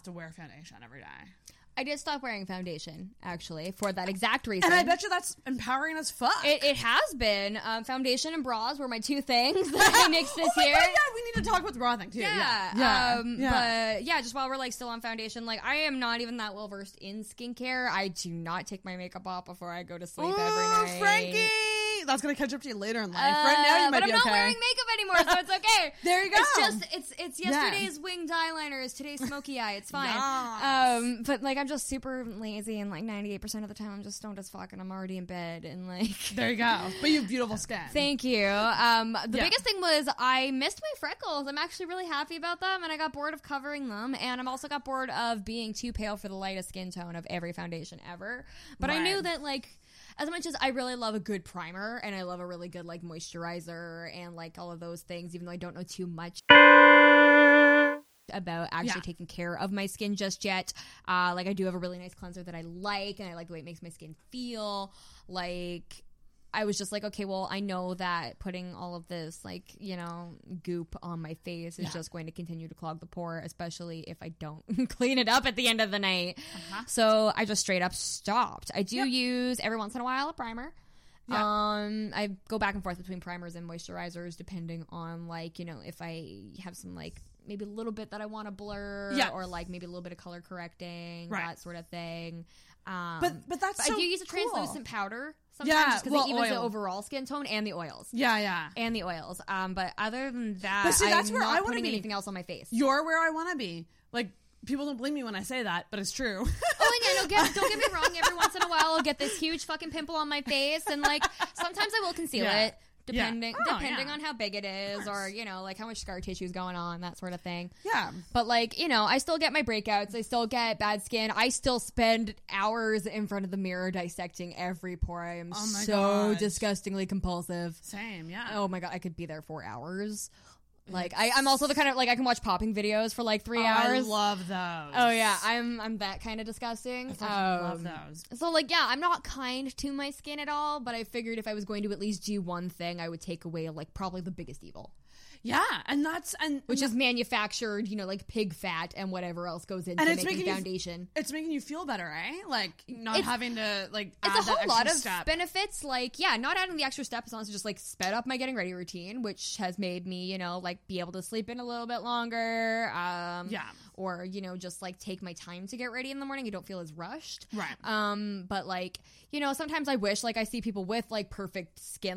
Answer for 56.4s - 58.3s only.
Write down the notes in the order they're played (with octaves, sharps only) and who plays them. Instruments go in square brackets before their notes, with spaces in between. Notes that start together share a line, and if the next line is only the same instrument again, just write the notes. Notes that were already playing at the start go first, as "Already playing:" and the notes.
[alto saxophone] D4 [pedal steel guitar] B4 C5